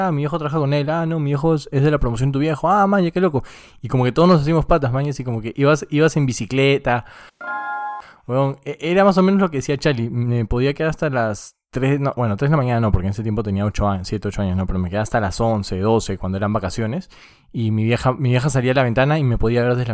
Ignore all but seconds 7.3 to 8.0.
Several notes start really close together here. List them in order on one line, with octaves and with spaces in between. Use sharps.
F5 C6 G#5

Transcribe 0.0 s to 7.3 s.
ah, mi viejo trabaja con él, ah, no, mi viejo es, de la promoción de tu viejo, ah, maña, qué loco. Y como que todos nos hacíamos patas, maña, así como que ibas, ibas en bicicleta,